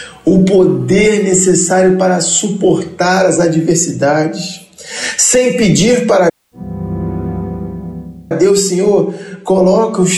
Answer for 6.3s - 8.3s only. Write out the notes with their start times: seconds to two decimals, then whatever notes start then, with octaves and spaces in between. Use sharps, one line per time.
6.54 C#2 G2 E3 F3 G3 B3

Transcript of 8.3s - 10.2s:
Deus, Senhor, Coloca os